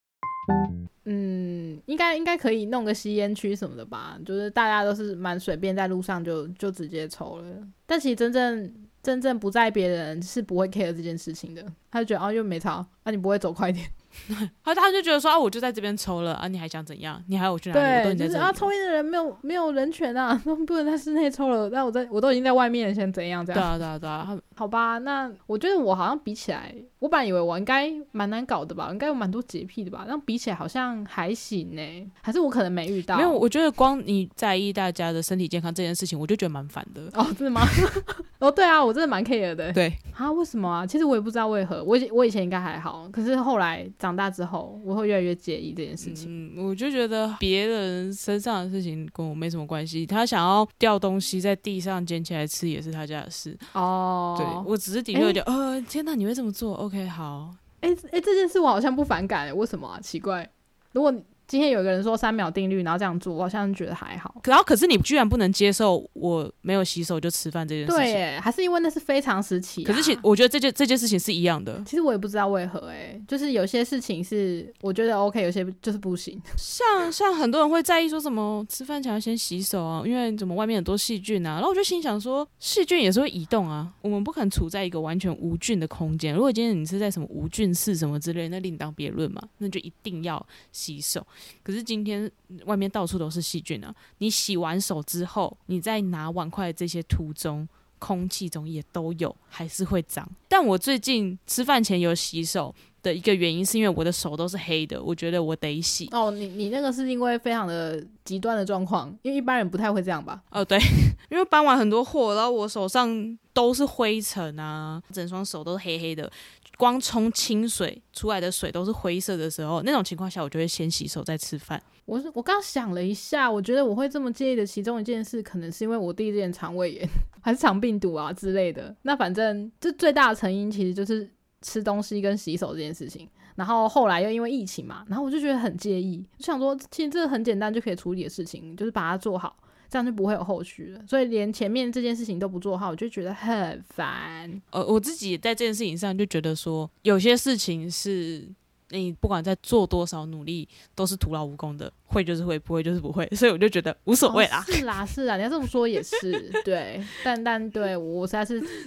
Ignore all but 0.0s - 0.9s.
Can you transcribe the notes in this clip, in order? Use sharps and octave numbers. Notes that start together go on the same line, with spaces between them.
C6
E2 G3 F#5 A5
F2